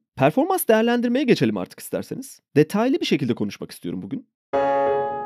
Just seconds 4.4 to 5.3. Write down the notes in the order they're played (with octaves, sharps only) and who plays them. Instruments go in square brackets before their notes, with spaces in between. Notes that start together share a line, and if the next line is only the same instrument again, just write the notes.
[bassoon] C#3 [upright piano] G#4
[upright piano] G#4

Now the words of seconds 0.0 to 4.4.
Performans değerlendirmeye geçelim artık isterseniz. Detaylı bir şekilde konuşmak istiyorum bugün.